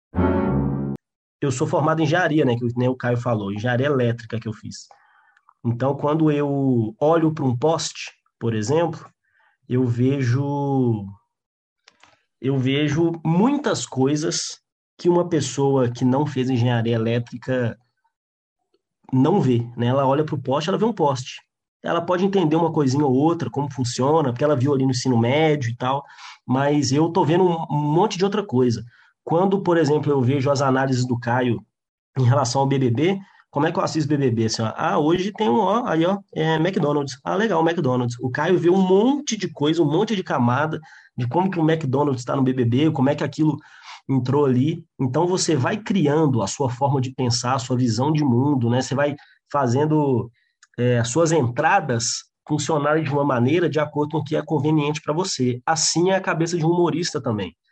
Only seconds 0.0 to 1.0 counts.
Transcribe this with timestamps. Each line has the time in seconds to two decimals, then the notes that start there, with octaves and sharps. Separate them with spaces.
0.15 F2 F#3 G3 A3 C#4
0.47 C#2